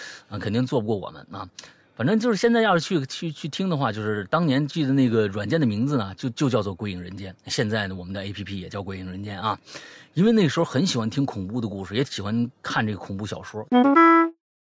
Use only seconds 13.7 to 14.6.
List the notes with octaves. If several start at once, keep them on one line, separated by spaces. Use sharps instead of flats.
B3
C#4
E4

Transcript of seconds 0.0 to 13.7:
啊，肯定做不过我们啊。反正就是现在要是去去去听的话，就是当年记得那个软件的名字呢，就就叫做《鬼影人间》。现在呢，我们的 A P P 也叫《鬼影人间》啊，因为那时候很喜欢听恐怖的故事，也喜欢看这个恐怖小说。